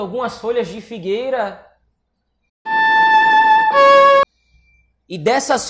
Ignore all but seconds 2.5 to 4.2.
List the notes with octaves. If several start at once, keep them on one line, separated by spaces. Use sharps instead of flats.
A5
C#5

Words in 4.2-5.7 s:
e dessas